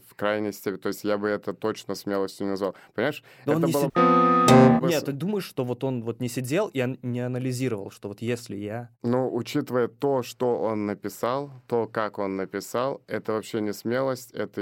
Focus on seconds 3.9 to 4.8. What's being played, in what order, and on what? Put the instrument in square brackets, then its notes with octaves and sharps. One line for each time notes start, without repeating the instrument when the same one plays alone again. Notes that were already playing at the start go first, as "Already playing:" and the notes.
[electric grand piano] F3 B3 C4 [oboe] D#6
[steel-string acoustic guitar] D#2 [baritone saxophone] C3